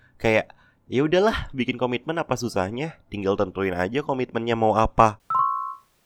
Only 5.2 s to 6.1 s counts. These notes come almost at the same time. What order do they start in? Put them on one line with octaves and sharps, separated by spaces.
E6 C6 C#6